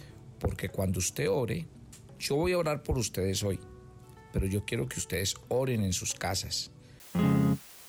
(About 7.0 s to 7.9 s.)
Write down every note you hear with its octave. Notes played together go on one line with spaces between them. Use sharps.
F2 C#3 G#3